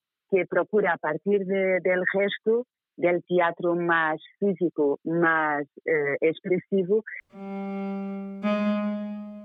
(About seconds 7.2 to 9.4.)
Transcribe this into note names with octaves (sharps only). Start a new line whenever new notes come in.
G3
G#3